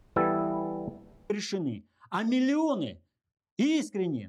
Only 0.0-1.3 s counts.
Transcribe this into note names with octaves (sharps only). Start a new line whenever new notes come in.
E3 G3 B3 E4 A4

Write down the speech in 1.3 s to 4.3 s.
решены. А миллионы искренне,